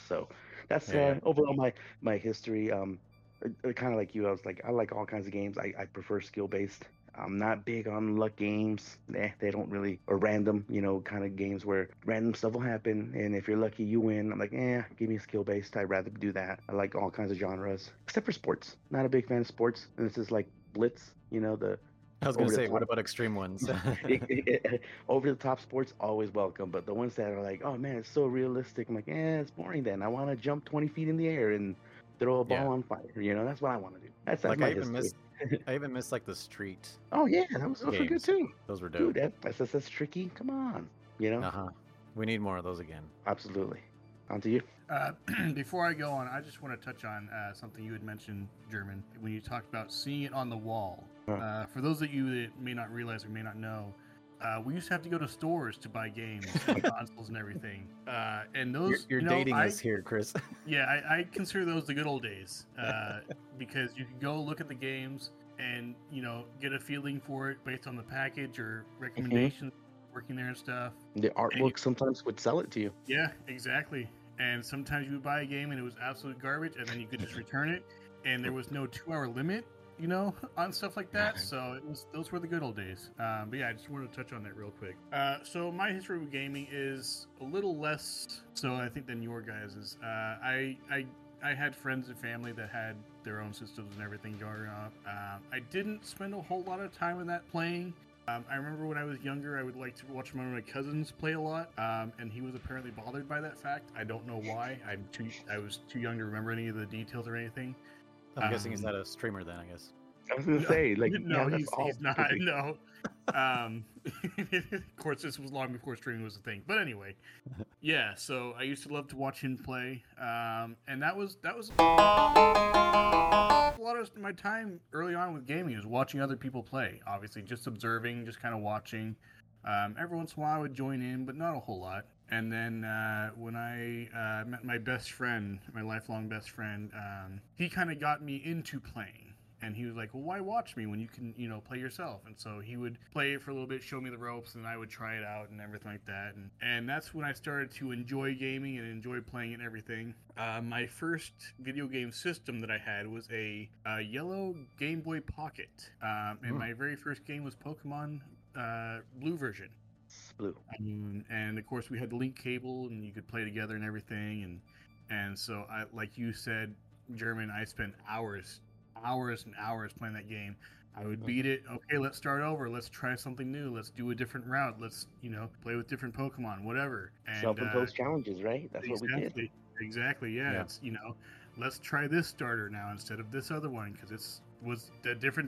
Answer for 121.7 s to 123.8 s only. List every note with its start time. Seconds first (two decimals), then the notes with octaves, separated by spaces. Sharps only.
121.79 E3
121.98 G#3
122.17 D4
122.36 G#3 A4
122.55 G#3 G#4
122.74 G#3 F4
122.93 G#3
123.12 E3
123.32 G#3
123.50 D4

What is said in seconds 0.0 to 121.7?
So that's Yeah. uh, overall my my history. Um, kind of like you, I was like, I like all kinds of games. I, I prefer skill based. I'm not big on luck games. Eh, they don't really or random, you know, kind of games where random stuff will happen, and if you're lucky, you win. I'm like, eh, give me a skill based. I'd rather do that. I like all kinds of genres, except for sports. Not a big fan of sports. And this is like Blitz, you know, the I was gonna say, what about extreme ones? over the top sports always welcome but the ones that are like oh man it's so realistic i'm like eh it's boring then i want to jump 20 feet in the air and throw a ball Yeah. on fire. You know, that's what I want to do. That's, that's Like my I even history. miss, I even miss like the street. Oh yeah, that was those were good games. too. Those were dope. Dude, that, SSX Tricky. Come on, you know, Uh huh. We need more of those again. absolutely. On to you. Uh, before I go on, I just want to touch on uh, something you had mentioned, German, when you talked about seeing it on the wall. Huh. Uh, for those of you that may not realize or may not know, uh, we used to have to go to stores to buy games, and consoles, and everything. Uh, and You're, those, you're you know, dating I, us here, Chris. Yeah, I, I consider those the good old days uh, because you could go look at the games and you know get a feeling for it based on the package or recommendations working there and stuff. The artwork sometimes would sell it to you. Yeah, exactly. And sometimes you would buy a game and it was absolute garbage, and then you could just return it, and there was no two-hour limit, you know, on stuff like that. So it was those were the good old days. Um, but yeah, I just wanted to touch on that real quick. Uh, so my history with gaming is a little less so I think than your guys's. Uh, I I I had friends and family that had their own systems and everything going on. Um, I didn't spend a whole lot of time in that playing. Um, I remember when I was younger, I would like to watch one of my cousins play a lot, um, and he was apparently bothered by that fact. I don't know why. I'm too. I was too young to remember any of the details or anything. I'm guessing he's Um, not a streamer then. I guess. I was gonna say, like, no, yeah, he's, he's not. goofy. No. Um, of course, this was long before streaming was a thing. But anyway, yeah. So I used to love to watch him play, um, and that was that was